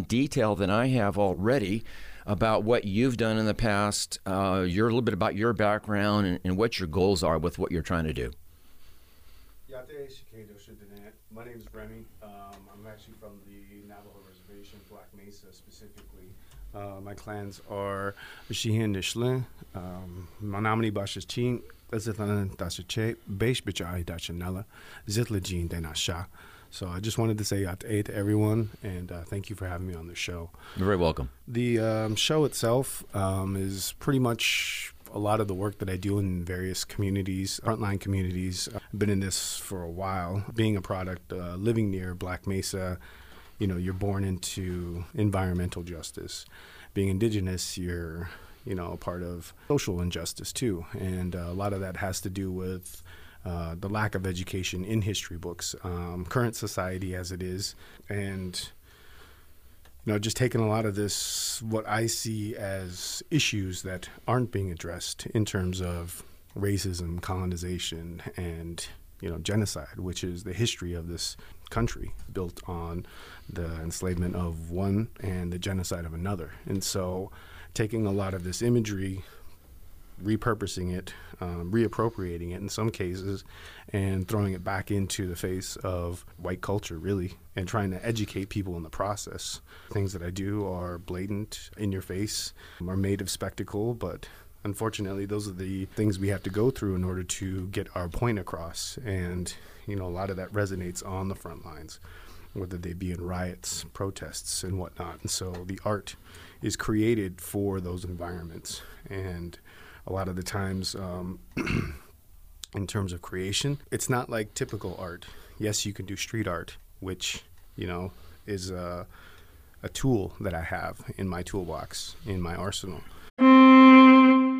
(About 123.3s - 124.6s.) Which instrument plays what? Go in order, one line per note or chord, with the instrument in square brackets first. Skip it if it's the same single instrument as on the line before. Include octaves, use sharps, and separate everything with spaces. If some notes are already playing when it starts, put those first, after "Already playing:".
[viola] C4